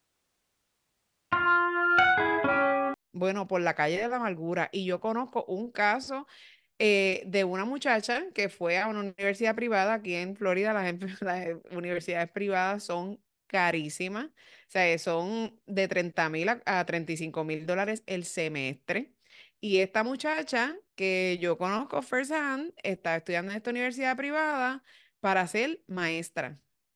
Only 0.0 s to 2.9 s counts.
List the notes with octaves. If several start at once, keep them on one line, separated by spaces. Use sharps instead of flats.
F4
F#5
E4 G#4
C#4 G4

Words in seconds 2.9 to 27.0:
bueno, por la calle de la amargura. Y yo conozco un caso eh, de una muchacha que fue a una universidad privada aquí en Florida. Las, las universidades privadas son carísimas, o sea, son de 30 mil a, a 35 mil dólares el semestre. Y esta muchacha que yo conozco first hand está estudiando en esta universidad privada para ser maestra.